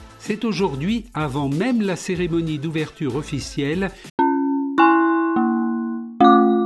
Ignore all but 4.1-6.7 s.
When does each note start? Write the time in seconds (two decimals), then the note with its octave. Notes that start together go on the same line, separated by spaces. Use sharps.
4.19 C#4
4.78 E4 G#5 C6 C#6 F#6
5.36 A#3
6.20 A3 F4 D6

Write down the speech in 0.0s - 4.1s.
C'est aujourd'hui, avant même la cérémonie d'ouverture officielle,